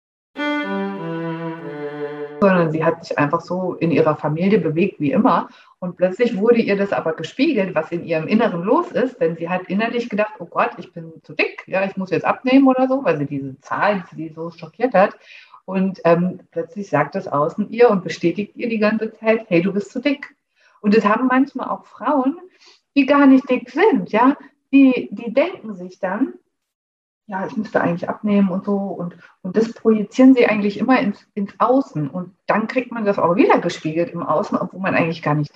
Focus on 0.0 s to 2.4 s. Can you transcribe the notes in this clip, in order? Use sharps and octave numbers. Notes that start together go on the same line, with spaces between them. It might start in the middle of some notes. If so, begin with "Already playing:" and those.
D4
G3
E3
D3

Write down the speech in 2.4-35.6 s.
sondern sie hat sich einfach so in ihrer Familie bewegt wie immer. Und plötzlich wurde ihr das aber gespiegelt, was in ihrem Inneren los ist, denn sie hat innerlich gedacht, oh Gott, ich bin zu dick, ja, ich muss jetzt abnehmen oder so, weil sie diese Zahl, die sie so schockiert hat. Und ähm, plötzlich sagt das Außen ihr und bestätigt ihr die ganze Zeit, hey, du bist zu dick. Und das haben manchmal auch Frauen, die gar nicht dick sind, ja, die, die denken sich dann, ja, ich müsste eigentlich abnehmen und so. Und, und das projizieren sie eigentlich immer ins, ins Außen. Und dann kriegt man das auch wieder gespiegelt im Außen, obwohl man eigentlich gar nicht